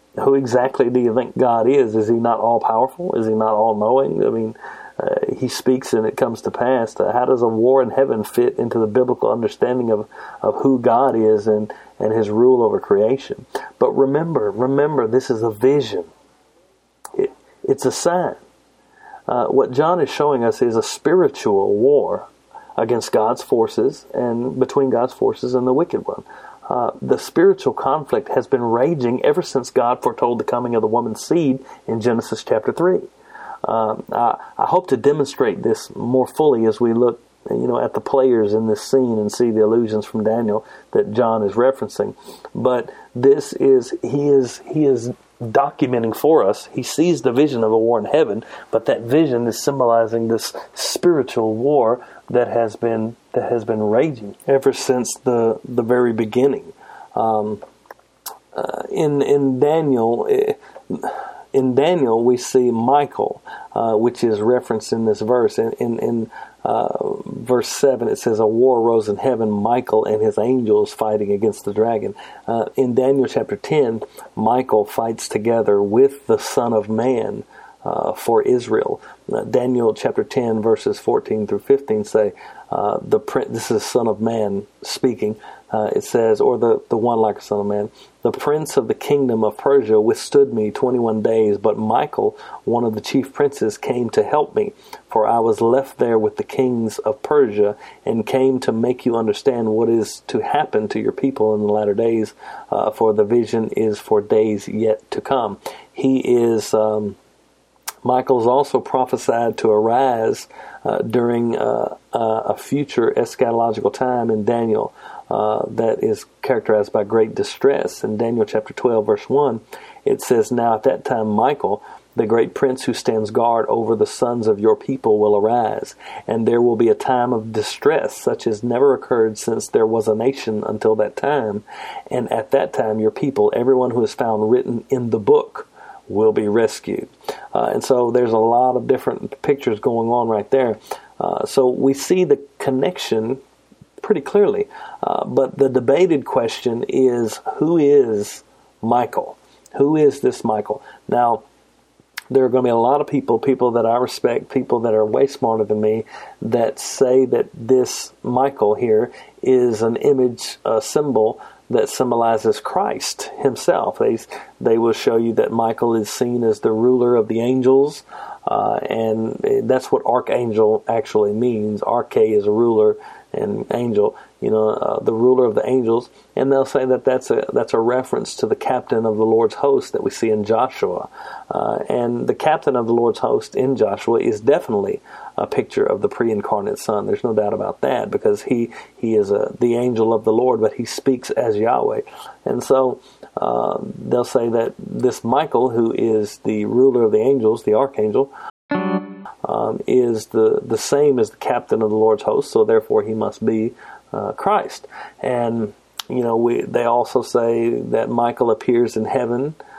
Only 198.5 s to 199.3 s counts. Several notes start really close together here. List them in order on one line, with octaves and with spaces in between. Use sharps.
D4 F#3 G3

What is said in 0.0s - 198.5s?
who exactly do you think God is? Is he not all powerful? Is he not all knowing? I mean, uh, he speaks and it comes to pass. How does a war in heaven fit into the biblical understanding of, of who God is and, and his rule over creation? But remember, remember, this is a vision. It, it's a sign. Uh, what John is showing us is a spiritual war against God's forces and between God's forces and the wicked one. Uh, the spiritual conflict has been raging ever since God foretold the coming of the woman's seed in Genesis chapter 3. Um, I, I, hope to demonstrate this more fully as we look, you know, at the players in this scene and see the allusions from Daniel that John is referencing. But this is he is he is documenting for us. He sees the vision of a war in heaven, but that vision is symbolizing this spiritual war that has been that has been raging ever since the the very beginning. Um, uh, in in Daniel. It, in Daniel, we see Michael, uh, which is referenced in this verse. In, in, in uh, verse 7, it says, A war arose in heaven, Michael and his angels fighting against the dragon. Uh, in Daniel chapter 10, Michael fights together with the Son of Man. Uh, for Israel. Uh, Daniel chapter 10 verses 14 through 15 say, uh, the this is Son of Man speaking. Uh, it says, or the, the one like a Son of Man, the prince of the kingdom of Persia withstood me 21 days, but Michael, one of the chief princes, came to help me, for I was left there with the kings of Persia, and came to make you understand what is to happen to your people in the latter days, uh, for the vision is for days yet to come. He is. Um, Michael is also prophesied to arise uh, during uh, uh, a future eschatological time in Daniel uh, that is characterized by great distress. In Daniel chapter 12, verse 1, it says, Now at that time, Michael, the great prince who stands guard over the sons of your people will arise, and there will be a time of distress such as never occurred since there was a nation until that time. And at that time, your people, everyone who is found written in the book, will be rescued. Uh, and so there's a lot of different pictures going on right there. Uh, so we see the connection pretty clearly. Uh, but the debated question is who is Michael? Who is this Michael? Now, there are going to be a lot of people, people that I respect, people that are way smarter than me, that say that this Michael here is an image, a symbol that symbolizes Christ himself. They, they will show you that Michael is seen as the ruler of the angels, uh, and that's what archangel actually means. Arche is a ruler, and angel, you know, uh, the ruler of the angels, and they'll say that that's a that's a reference to the captain of the Lord's host that we see in Joshua, uh, and the captain of the Lord's host in Joshua is definitely a picture of the pre-incarnate Son. There's no doubt about that because he he is a, the angel of the Lord, but he speaks as Yahweh, and so. Uh, they'll say that this Michael, who is the ruler of the angels, the archangel,